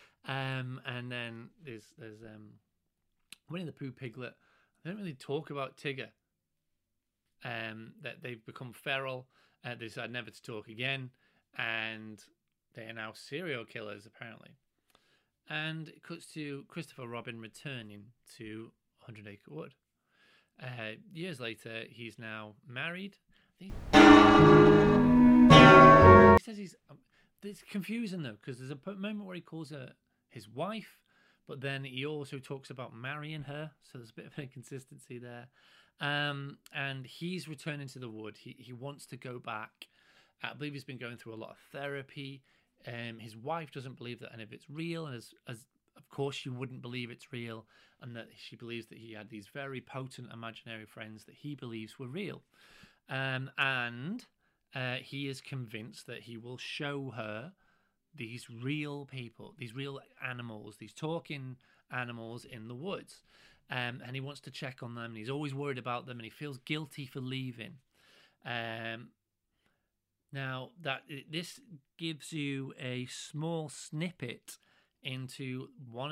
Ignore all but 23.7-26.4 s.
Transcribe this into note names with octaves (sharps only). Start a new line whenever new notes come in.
G2 G#3 C#4 D4
D#3 F4
B3 D#4
B2 D#3 A3 D4 C#5
F#2 G#3 F#4 A#4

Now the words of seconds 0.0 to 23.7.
um, and then there's there's um, Winnie the Pooh piglet. They don't really talk about Tigger. Um, that they've become feral. Uh, they decide never to talk again, and they are now serial killers apparently. And it cuts to Christopher Robin returning to 100 Acre Wood. Uh, years later, he's now married. He